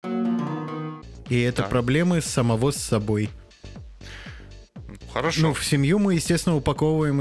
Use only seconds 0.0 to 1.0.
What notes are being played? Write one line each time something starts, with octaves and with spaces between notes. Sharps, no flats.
F#3 A#3
F3
D3
D#3 B3
D#3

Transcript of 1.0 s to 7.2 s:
и это Так. проблемы самого с собой. Хорошо. Ну, в семью мы, естественно, упаковываем